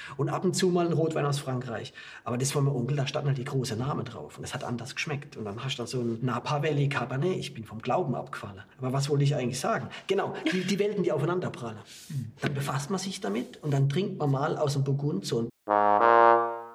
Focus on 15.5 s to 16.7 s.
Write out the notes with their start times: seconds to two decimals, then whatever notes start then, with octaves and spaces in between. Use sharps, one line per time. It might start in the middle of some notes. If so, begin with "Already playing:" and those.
15.69 G#2
16.00 A#2